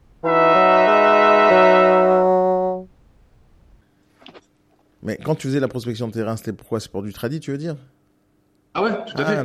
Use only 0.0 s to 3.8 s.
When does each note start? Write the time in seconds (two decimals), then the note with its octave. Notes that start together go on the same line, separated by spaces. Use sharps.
0.24 E3 D#4 F#4 B4 E5
0.55 F#3
0.87 G#3
1.51 F#3